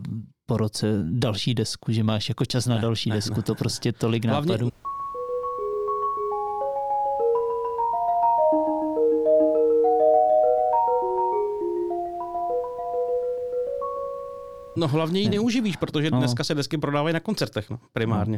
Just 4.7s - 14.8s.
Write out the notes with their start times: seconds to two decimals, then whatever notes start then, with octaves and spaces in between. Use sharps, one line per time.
4.85 C#6
5.00 C#6
5.14 B4
5.29 B4
5.43 C#6
5.58 G#4
5.73 G#4
5.88 C#6
6.02 C#6
6.17 G#4
6.31 G#5
6.47 G#5
6.61 C#5
6.76 G#5
6.90 G#5
7.05 C#5
7.20 A#4
7.35 B5
7.50 B5
7.65 B5
7.78 A#5
7.93 F5
8.08 F5
8.23 A#5
8.38 D#5
8.52 D#4
8.67 D#4
8.82 D#4
8.96 A#4
9.12 D#4
9.26 D#5
9.40 D#4
9.55 A#4
9.70 A#4
9.84 F#5
10.00 D#5
10.14 F#5
10.29 D#5
10.43 B4
10.58 F#5
10.73 A#5
10.88 B4
11.02 F#4
11.18 A#5
11.32 G#4
11.47 G#4
11.61 F4
11.76 F4
11.90 F5
12.05 F5
12.20 B5
12.34 F5
12.50 B4
12.64 B5
12.79 F5
12.93 B4
13.08 B4
13.23 B4
13.38 B4
13.52 B4
13.67 C#5
13.82 C#6
13.96 C#5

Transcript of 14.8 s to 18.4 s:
No hlavně ji neuživíš, protože no. dneska se desky prodávají na koncertech, no, primárně.